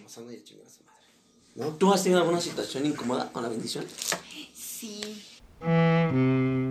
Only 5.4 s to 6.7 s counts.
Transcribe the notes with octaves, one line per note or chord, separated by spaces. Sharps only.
E3
C3